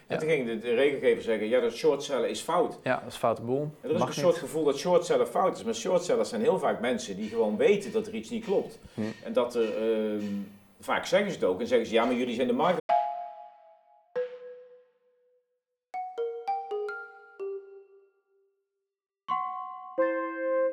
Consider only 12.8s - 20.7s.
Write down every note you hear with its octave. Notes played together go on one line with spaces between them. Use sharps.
E5 F5 G#5
B4
F#5
A#4
G5
G#4
F6
G4
F#5 C6 C#6
E4 C5 A6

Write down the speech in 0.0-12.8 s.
En toen gingen de, regelgevers zeggen, ja dat shortcellen is fout. Ja, dat is foute boel. En er is een soort gevoel dat shortcellen fout is. Maar shortsellers zijn heel vaak mensen die gewoon weten dat er iets niet klopt. Hm. En dat er... Uh, vaak zeggen ze het ook en zeggen ze ja, maar jullie zijn de markt aan